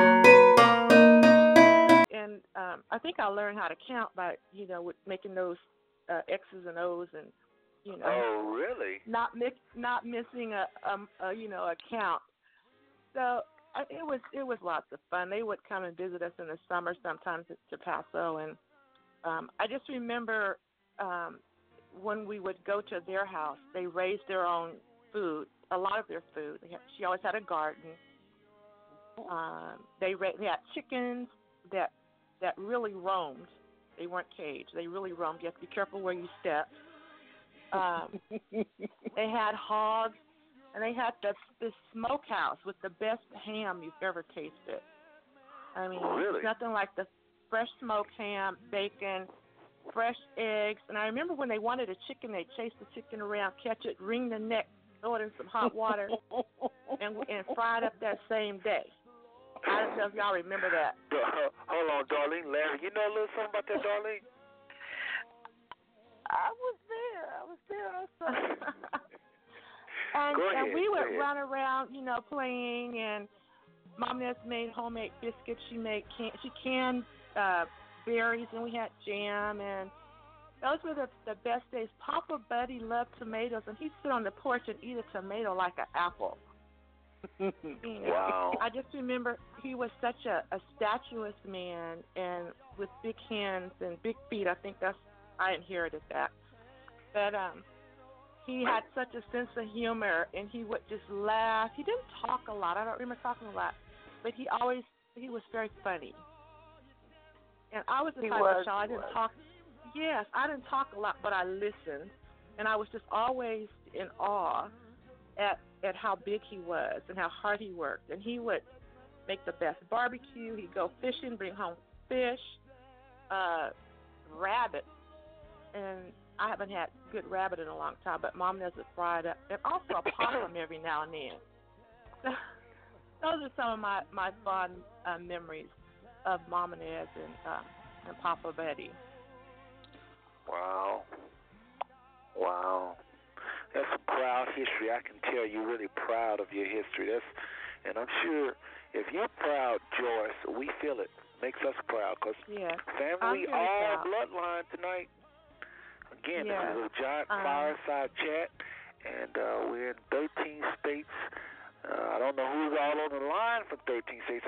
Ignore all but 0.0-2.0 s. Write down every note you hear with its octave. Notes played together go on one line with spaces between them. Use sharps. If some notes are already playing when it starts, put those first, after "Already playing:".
Already playing: F#3 A#3
B4
A#3
A#3 D#4
D#4
E4
E4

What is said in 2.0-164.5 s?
And um, I think I learned how to count by, you know, with making those uh, X's and O's, and you know, Oh, really? not mi- not missing a, um a you know a count. So I- it was it was lots of fun. They would come and visit us in the summer sometimes at to Paso, and um, I just remember um, when we would go to their house. They raised their own food, a lot of their food. They had, she always had a garden. Um, they ra- they had chickens that that really roamed. They weren't caged. They really roamed. You have to be careful where you step. Um, they had hogs, and they had the this smokehouse with the best ham you've ever tasted. I mean, Really? nothing like the fresh smoked ham, bacon, fresh eggs. And I remember when they wanted a chicken, they chased the chicken around, catch it, wring the neck, throw it in some hot water, and and fry it up that same day. I don't know if y'all remember that. Hold on, Darlene. Larry, you know a little something about that, Darlene? I was there. I was there. Saw. and, Go and ahead, we go would run around, you know, playing. And Mom Nez made homemade biscuits. She made can she canned uh, berries, and we had jam. And those were the the best days. Papa Buddy loved tomatoes, and he'd sit on the porch and eat a tomato like an apple. Wow. I just remember he was such a, a statuous man and with big hands and big feet. I think that's I inherited that. But um he had such a sense of humor and he would just laugh. He didn't talk a lot. I don't remember talking a lot. But he always he was very funny. And I was the He type was, of child I didn't was. talk yes, I didn't talk a lot but I listened and I was just always in awe at at how big he was and how hard he worked. And he would make the best barbecue. He'd go fishing, bring home fish, uh, rabbit, and I haven't had good rabbit in a long time. But Mom does it fried up, and also a possum every now and then. Those are some of my my fond uh, memories of Mom and Ed and uh, and Papa Buddy. Wow. Wow. That's a proud history. I can tell you're really proud of your history. That's, and I'm sure if you're proud, Joyce, we feel it. Makes us proud because Yeah. family, all proud. bloodline tonight. Again, Yeah. this is a giant Um, fireside chat, and uh, we're in 13 states. Uh, I don't know who's all on the line from 13 states.